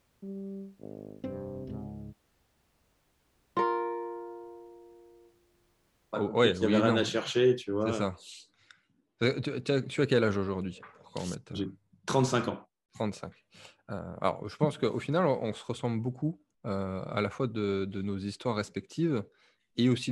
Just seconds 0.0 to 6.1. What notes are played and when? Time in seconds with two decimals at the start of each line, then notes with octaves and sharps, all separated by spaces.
0.22 G3
0.80 G#1
1.24 F1 G2 C3 C4
1.67 C#2 G#2
3.57 F4 A#4